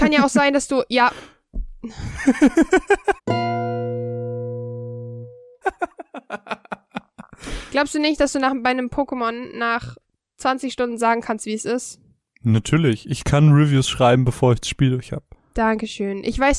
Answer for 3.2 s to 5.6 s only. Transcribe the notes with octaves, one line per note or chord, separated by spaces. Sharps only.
A#2 B4 F5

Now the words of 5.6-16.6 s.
Glaubst du nicht, dass du nach, bei einem Pokémon nach 20 Stunden sagen kannst, wie es ist? Natürlich. Ich kann Reviews schreiben, bevor ich das Spiel durch habe. Dankeschön. Ich weiß,